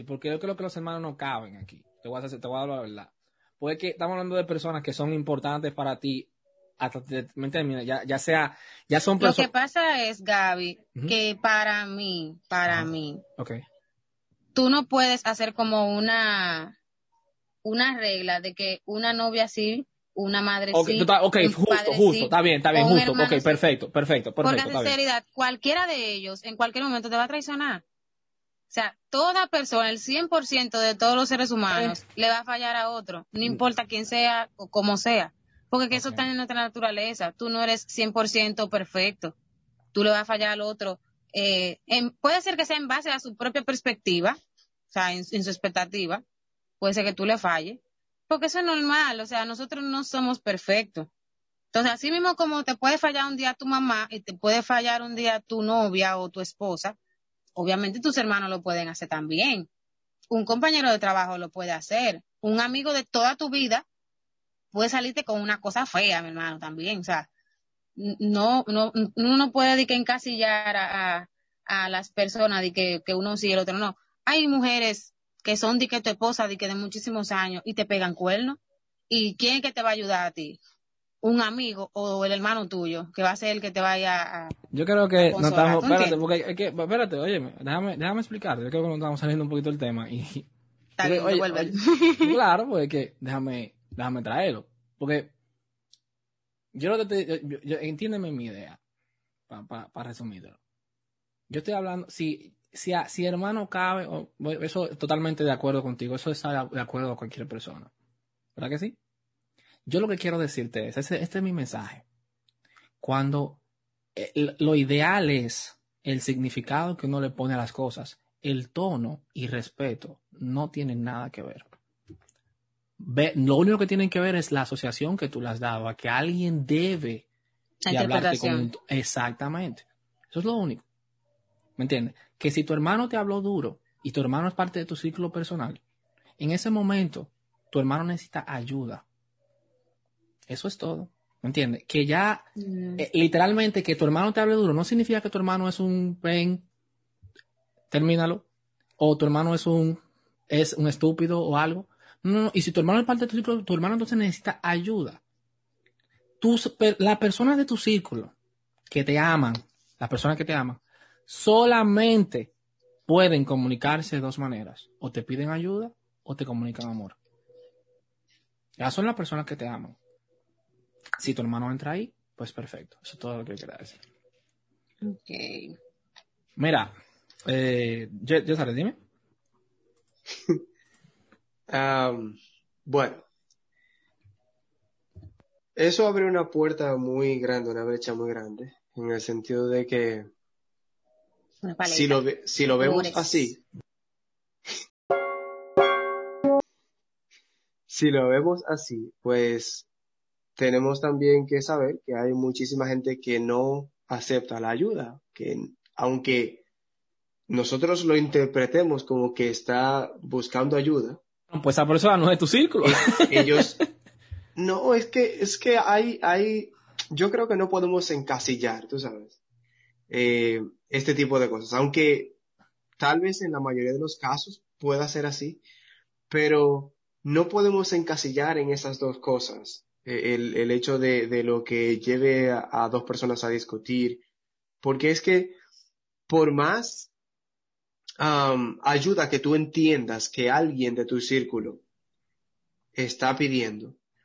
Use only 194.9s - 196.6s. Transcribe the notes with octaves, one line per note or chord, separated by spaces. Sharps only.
G4 C#5 F5 C#6
G4 C#5 F5 C#6
C#4